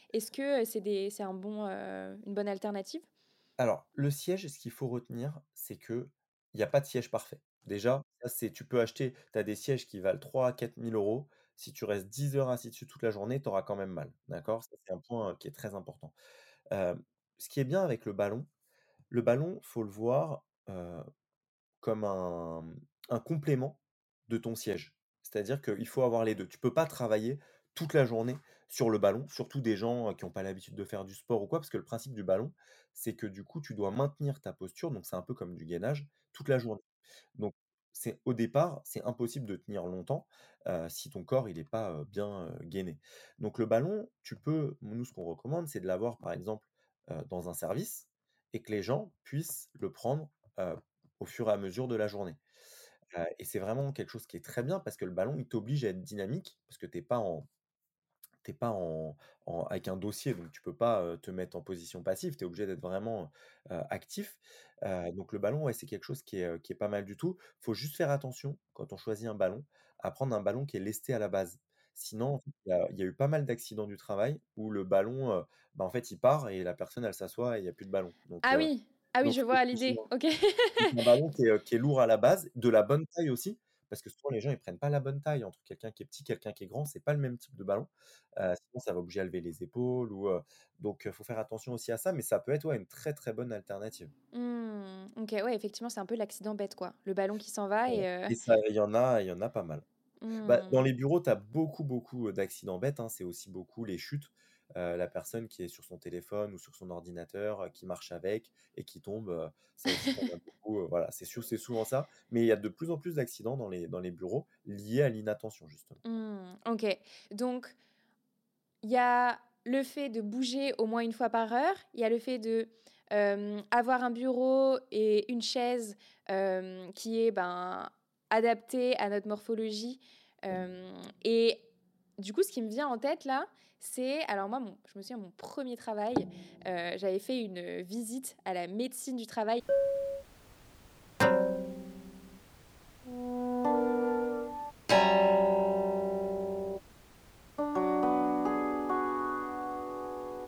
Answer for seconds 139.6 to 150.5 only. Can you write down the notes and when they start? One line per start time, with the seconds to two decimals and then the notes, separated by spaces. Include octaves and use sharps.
139.69 C#5
141.20 F#3 G3 C4
143.06 B3
143.64 D4 A#4
144.89 F#2 G3 G#5 A#5
147.58 D4
147.75 F#3
148.03 B3
148.45 G#4
148.89 F#4